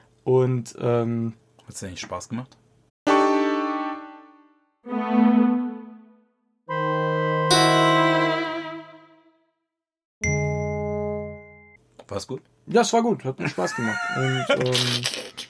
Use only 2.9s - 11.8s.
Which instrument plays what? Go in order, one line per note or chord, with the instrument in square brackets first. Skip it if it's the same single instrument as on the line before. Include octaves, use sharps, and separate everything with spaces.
[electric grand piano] D4 D#4 G4 A4 A5 C#6
[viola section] A3 B3
[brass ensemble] D#3 [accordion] C5 B5 C6
[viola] E4 [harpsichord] F#4
[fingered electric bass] F2 D3 [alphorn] G#3 [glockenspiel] C7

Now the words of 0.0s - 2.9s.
Und ähm, Hat es dir nicht Spaß gemacht?